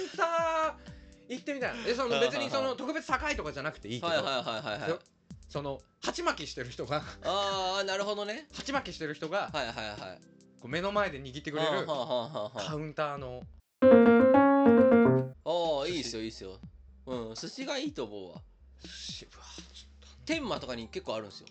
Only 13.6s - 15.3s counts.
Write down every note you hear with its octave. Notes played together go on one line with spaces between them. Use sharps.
C4
A#3
A#3
C4
C#4
A#3
C4
A#3
C3